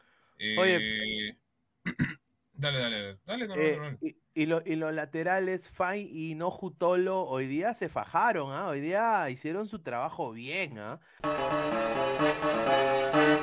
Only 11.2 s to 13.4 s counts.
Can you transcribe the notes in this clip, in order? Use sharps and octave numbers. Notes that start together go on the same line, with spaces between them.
D3
C3
D3
A2
C3
D3
D3
A2
C3
D3